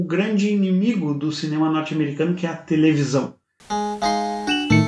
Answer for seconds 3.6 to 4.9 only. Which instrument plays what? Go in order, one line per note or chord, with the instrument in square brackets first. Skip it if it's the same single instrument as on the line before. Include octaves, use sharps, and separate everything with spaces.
[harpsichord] G#3
[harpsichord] G#3 D#4 C6 [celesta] F5
[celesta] D4 E7 F#7 [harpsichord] F#4
[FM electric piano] A2 D#3 C#7 [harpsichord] A3